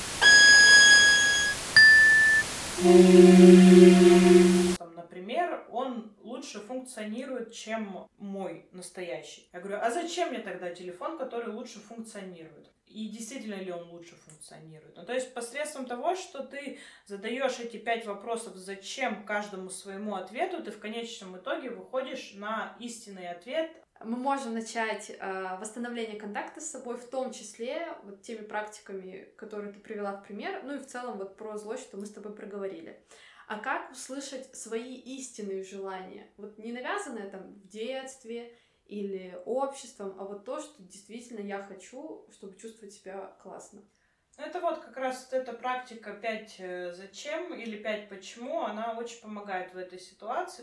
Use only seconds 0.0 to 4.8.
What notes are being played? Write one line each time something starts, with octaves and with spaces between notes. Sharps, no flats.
G#6
A6
F#3 F4